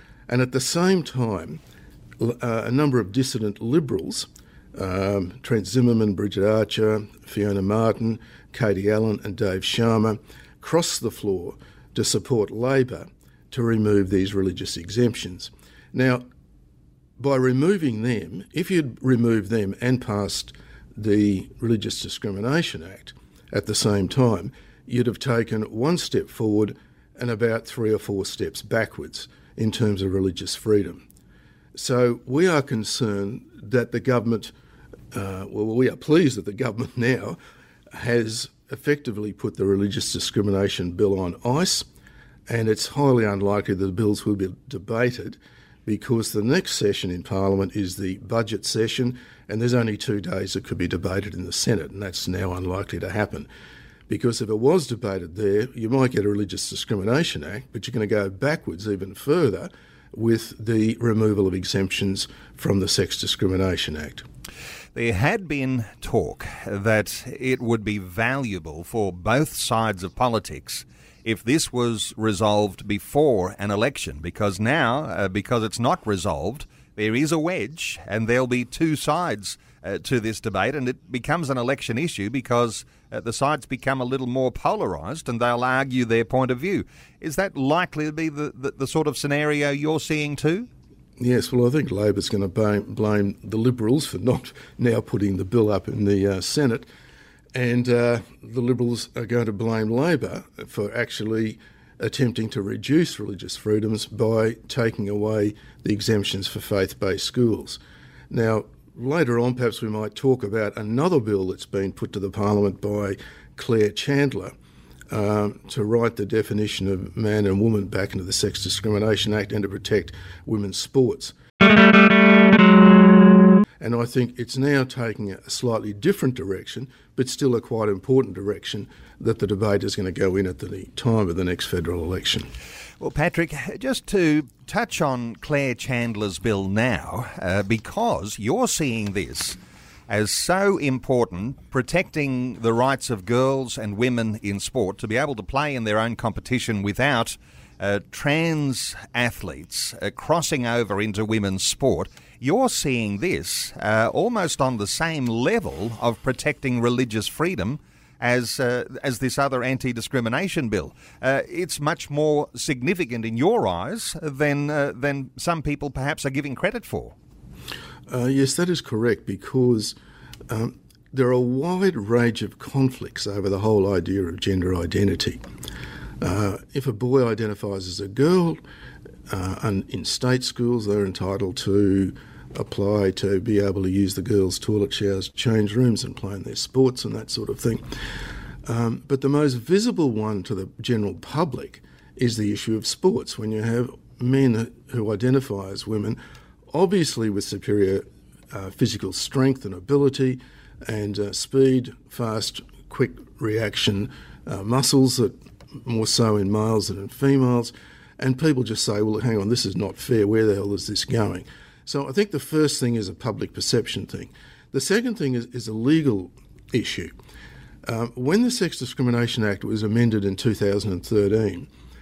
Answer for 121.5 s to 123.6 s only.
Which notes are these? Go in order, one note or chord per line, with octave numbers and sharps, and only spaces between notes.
G3 A3
G#3
G3 A3
G3 A3
G3 A3
A3
F#3 G#3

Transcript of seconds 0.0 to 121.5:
And at the same time, uh, a number of dissident liberals, um, Trent Zimmerman, Bridget Archer, Fiona Martin, Katie Allen, and Dave Sharma, crossed the floor to support Labor to remove these religious exemptions. Now, by removing them, if you'd removed them and passed the Religious Discrimination Act at the same time, you'd have taken one step forward and about three or four steps backwards in terms of religious freedom. So we are concerned that the government, uh, well, we are pleased that the government now has effectively put the religious discrimination bill on ice, and it's highly unlikely that the bills will be debated because the next session in Parliament is the budget session, and there's only two days that could be debated in the Senate, and that's now unlikely to happen. Because if it was debated there, you might get a Religious Discrimination Act, but you're going to go backwards even further with the removal of exemptions from the Sex Discrimination Act. There had been talk that it would be valuable for both sides of politics if this was resolved before an election, because now, uh, because it's not resolved, there is a wedge, and there'll be two sides uh, to this debate, and it becomes an election issue because uh, the sides become a little more polarised and they'll argue their point of view. Is that likely to be the, the, the sort of scenario you're seeing too? Yes, well, I think Labor's going to blame, the Liberals for not now putting the bill up in the uh, Senate, and uh, the Liberals are going to blame Labor for actually attempting to reduce religious freedoms by taking away the exemptions for faith based schools. Now, later on, perhaps we might talk about another bill that's been put to the Parliament by Claire Chandler. Um, to write the definition of man and woman back into the Sex Discrimination Act and to protect women's sports.